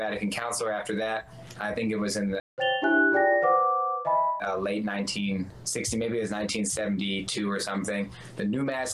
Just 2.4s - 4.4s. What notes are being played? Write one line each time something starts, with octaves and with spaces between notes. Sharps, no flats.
C5 C#5 G5 A6 F7 G7
D4 E4 G4 E5 G#5 F#6
F4 G#4 D5 G5 G#5 A#6
B4 C5 F#5 D6
D#5 E5 G#5 B5